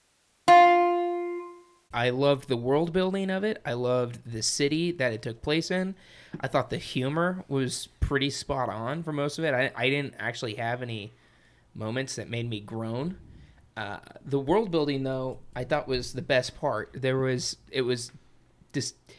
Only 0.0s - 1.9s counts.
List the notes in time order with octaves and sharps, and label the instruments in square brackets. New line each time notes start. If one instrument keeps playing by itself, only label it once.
[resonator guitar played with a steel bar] F4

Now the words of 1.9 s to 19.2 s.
I loved the world building of it. I loved the city that it took place in. I thought the humor was pretty spot on for most of it. I, I didn't actually have any moments that made me groan. Uh, the world building, though, I thought was the best part. There was it was dis-